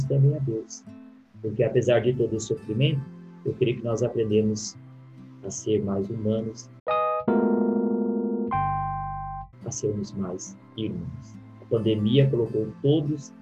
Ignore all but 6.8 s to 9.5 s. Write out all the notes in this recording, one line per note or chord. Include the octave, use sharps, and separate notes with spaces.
B4 D#5 G#5 D#6
G#3 A3 B3 F4 F#4 A#4
G1 G5 C6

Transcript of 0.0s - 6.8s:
também a Deus, porque apesar de todo o sofrimento, eu creio que nós aprendemos a ser mais humanos,